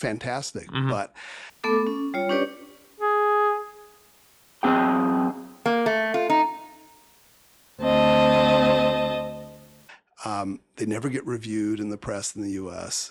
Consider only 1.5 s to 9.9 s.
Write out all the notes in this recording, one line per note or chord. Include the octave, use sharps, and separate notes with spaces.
A3 B3 A4 D6
C#4
G3 F4 C#5
C#4 D4 G4 B4 C#5 D5
G#4
F#2 C4 G#4 G5
A#3
A3
F4
D#4
D2 C4 D#5 A5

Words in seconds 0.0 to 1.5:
fantastic, Mm-hmm. but